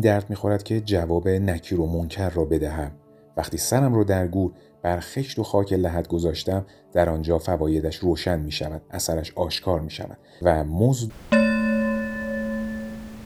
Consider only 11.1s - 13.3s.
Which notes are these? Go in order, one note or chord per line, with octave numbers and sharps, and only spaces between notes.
A3 C#5 A6